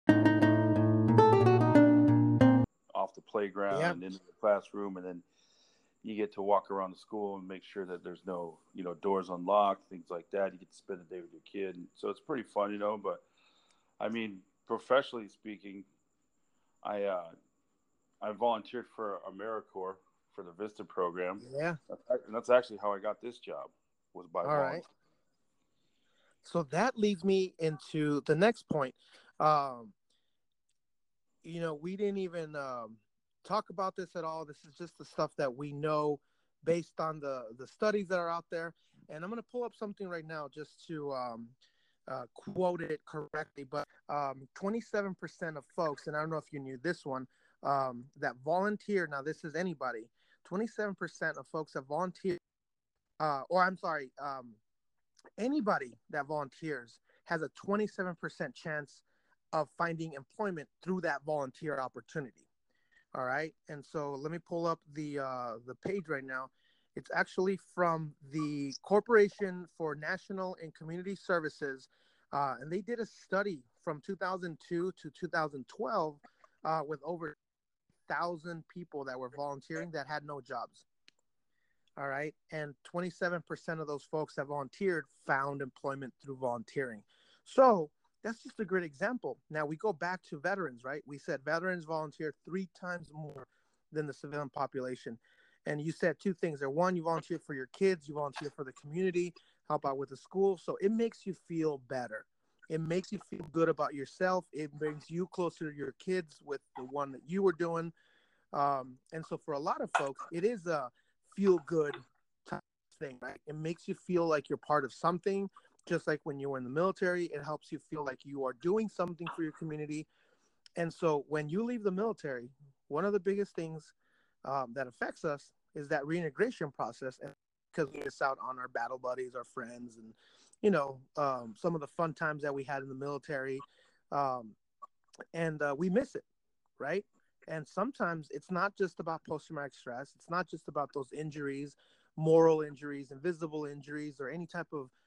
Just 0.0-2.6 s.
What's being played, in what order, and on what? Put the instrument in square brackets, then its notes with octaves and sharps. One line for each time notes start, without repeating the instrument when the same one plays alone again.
[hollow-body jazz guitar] A2 D#4
D#4
A2 D#4
A2
A#2
A4
G4
A#2
F#4
D#4
A#2 D4
A#2
A#2 C4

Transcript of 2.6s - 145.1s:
off the playground yeah. and into the classroom, and then you get to walk around the school and make sure that there's no, you know, doors unlocked, things like that. You get to spend the day with your kid, and so it's pretty fun, you know. But I mean, professionally speaking, I uh, I volunteered for AmeriCorps for the Vista program. Yeah, and that's actually how I got this job was by All right. So that leads me into the next point. Um, you know, we didn't even um, talk about this at all. This is just the stuff that we know based on the the studies that are out there. And I'm going to pull up something right now just to um, uh, quote it correctly. But um, 27% of folks, and I don't know if you knew this one, um, that volunteer. Now, this is anybody. 27% of folks that volunteer, uh, or I'm sorry, um, anybody that volunteers has a 27% chance of finding employment through that volunteer opportunity. All right, and so let me pull up the uh, the page right now. It's actually from the Corporation for National and Community Services, uh, and they did a study from 2002 to 2012 uh, with over thousand people that were volunteering that had no jobs. All right, and 27% of those folks that volunteered found employment through volunteering. So that's just a great example. Now we go back to veterans, right? We said veterans volunteer three times more than the civilian population. And you said two things there. One, you volunteer for your kids, you volunteer for the community, help out with the school. So it makes you feel better. It makes you feel good about yourself. It brings you closer to your kids with the one that you were doing. Um, and so for a lot of folks, it is a feel good thing, right? It makes you feel like you're part of something just like when you were in the military, it helps you feel like you are doing something for your community. And so when you leave the military, one of the biggest things um, that affects us is that reintegration process. And because we miss out on our battle buddies, our friends, and you know um, some of the fun times that we had in the military, um, and uh, we miss it, right? And sometimes it's not just about post-traumatic stress. It's not just about those injuries, moral injuries, invisible injuries, or any type of